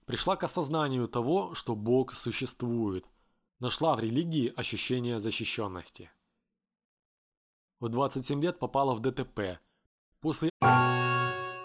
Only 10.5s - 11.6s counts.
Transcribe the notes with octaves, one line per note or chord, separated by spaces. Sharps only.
B2 F#4 C#5 G5 A5 C#6 F6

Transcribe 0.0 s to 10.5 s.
пришла к осознанию того, что Бог существует. Нашла в религии ощущение защищенности. В 27 лет попала в ДТП. После